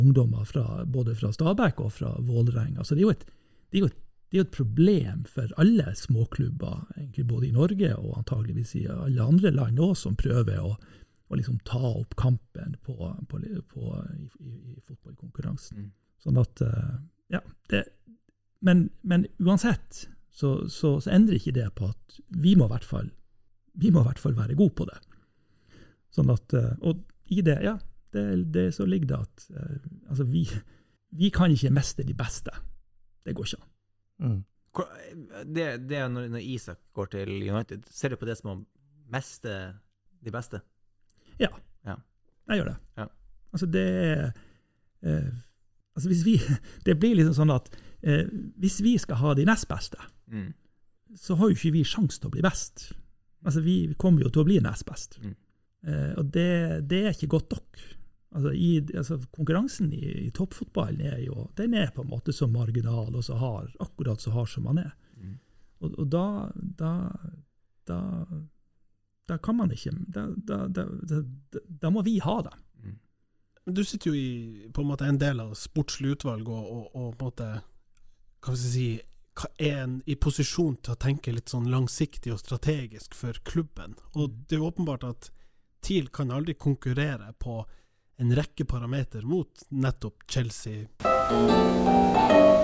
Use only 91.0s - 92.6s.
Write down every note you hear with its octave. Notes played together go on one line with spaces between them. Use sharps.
C4 E5 D#6
A#2 F4 G#4
B1 F2 G4 A4 D5
E2 G#3 A#4 G5
B2 E3 F#5 A5
G2 C#5 D#5 E5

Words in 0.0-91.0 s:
ungdommer fra, både fra Stabæk og fra Vålerenga. Så det er jo et, det er jo et, det er jo et problem for alle småklubber, egentlig både i Norge og antageligvis i alle andre land òg, som prøver å, å liksom ta opp kampen på, på, på, i, i, i fotballkonkurransen. Mm. Sånn at eh, Ja. Det, men, men uansett så, så, så endrer ikke det på at vi må i hvert fall vi må i hvert fall være gode på det. Sånn at, eh, Og i det, ja, det, det så ligger det at eh, altså vi, vi kan ikke meste de beste. Det går ikke an. Mm. Det, det er når, når Isak går til United, ser du på det som å meste de beste? Ja, Ja. jeg gjør det. Ja. Altså det er eh, altså hvis vi, Det blir liksom sånn at eh, hvis vi skal ha de nest beste, Mm. så har jo ikke vi sjanse til å bli best. Altså Vi kommer jo til å bli nest best. Mm. Eh, og det, det er ikke godt nok. Altså, i, altså Konkurransen i, i toppfotballen er jo den er på en måte så marginal og så hard, akkurat så hard som man er. Mm. Og, og da, da, da, da kan man ikke Da, da, da, da, da må vi ha det. Mm. Du sitter jo i på en måte en del av sportslig utvalg og, og, og på en måte Hva skal vi si er en i posisjon til å tenke litt sånn langsiktig og strategisk for klubben. Og det er jo åpenbart at TIL kan aldri konkurrere på en rekke parameter mot nettopp Chelsea,